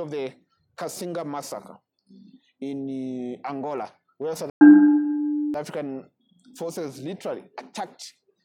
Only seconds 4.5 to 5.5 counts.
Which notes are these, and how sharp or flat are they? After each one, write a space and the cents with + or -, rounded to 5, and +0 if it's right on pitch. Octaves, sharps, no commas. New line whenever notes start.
D4 +15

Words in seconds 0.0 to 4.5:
of the Cassinga massacre in uh, Angola, where South